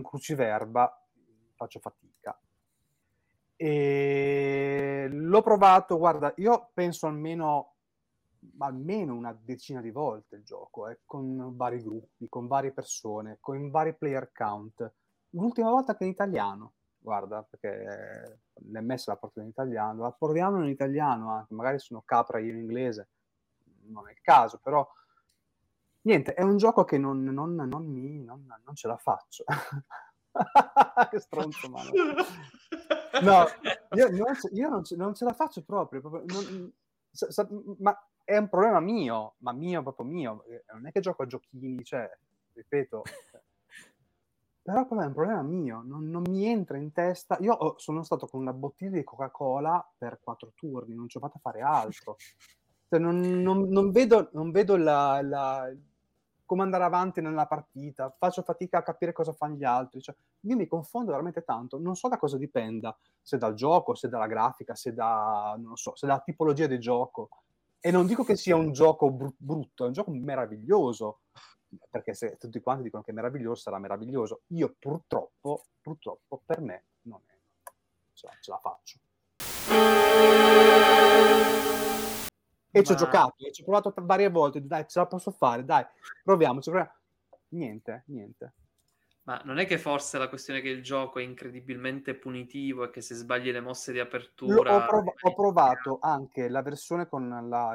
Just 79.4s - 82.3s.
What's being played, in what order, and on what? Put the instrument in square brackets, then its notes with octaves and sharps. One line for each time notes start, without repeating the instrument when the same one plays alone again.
[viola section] A3 C#4 G#4 A4 D#5 G5